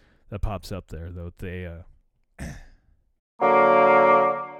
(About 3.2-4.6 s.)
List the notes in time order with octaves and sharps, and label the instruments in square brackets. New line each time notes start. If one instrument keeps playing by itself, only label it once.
[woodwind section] D3 F#3 A#3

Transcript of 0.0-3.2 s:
that pops up there. Though they, uh,